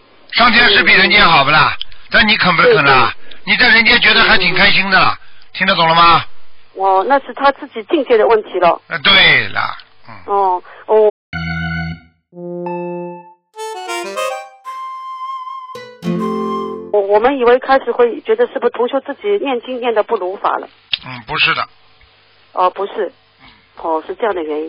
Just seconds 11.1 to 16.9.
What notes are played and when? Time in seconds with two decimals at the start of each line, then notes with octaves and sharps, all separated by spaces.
11.33 E2 F5 F#5 F#6
12.34 F3
12.66 A5
13.56 A4
13.74 F#4
13.88 F4 A#4
14.04 G3
14.16 C5 C#5 D#5
14.30 G5
14.66 C6
15.75 B4
16.02 F2 F3 A3 D#5
16.20 G4 C6